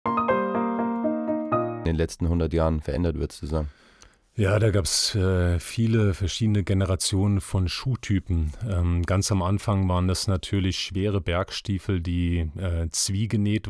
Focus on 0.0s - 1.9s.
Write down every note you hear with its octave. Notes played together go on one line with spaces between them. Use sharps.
A#3 C6
D#6
G3 C5 C6
A#3
A#3
D#4
D#4
A#2 D#5 D#6